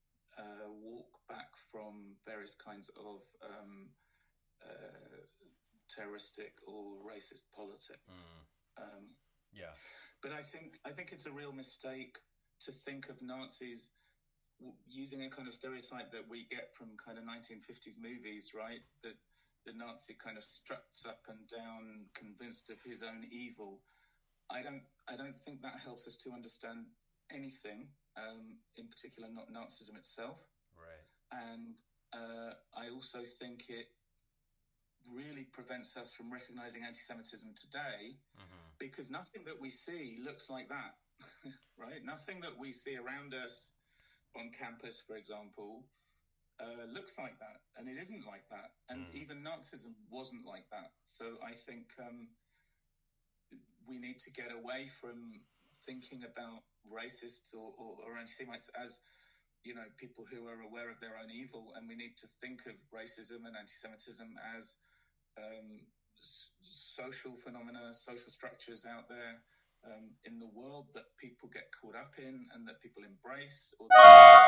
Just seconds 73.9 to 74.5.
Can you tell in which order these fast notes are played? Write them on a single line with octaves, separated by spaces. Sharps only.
F#5 D#5 C#6 F5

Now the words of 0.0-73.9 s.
uh, walk back from various kinds of um, uh, terroristic or racist politics. Mm. yeah, but I think I think it's a real mistake to think of Nazis using a kind of stereotype that we get from kind of 1950s movies, right? That the Nazi kind of struts up and down, convinced of his own evil. I don't, I don't think that helps us to understand anything, um, in particular, not Nazism itself. Right. And uh, I also think it really prevents us from recognizing anti-Semitism today, mm-hmm. because nothing that we see looks like that, right? Nothing that we see around us on campus, for example, uh, looks like that, and it isn't like that. And mm. even Nazism wasn't like that. So I think um, we need to get away from thinking about racists or, or, or anti-Semites as you know people who are aware of their own evil, and we need to think of racism and anti-Semitism as um, s- social phenomena, social structures out there um, in the world that people get caught up in and that people embrace, or